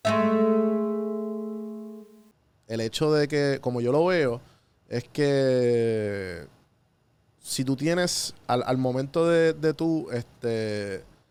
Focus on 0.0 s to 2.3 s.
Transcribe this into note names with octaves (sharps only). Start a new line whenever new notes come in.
G#3 A3 E5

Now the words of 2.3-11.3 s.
el hecho de que, como yo lo veo, es que si tú tienes al, al momento de, de tú este,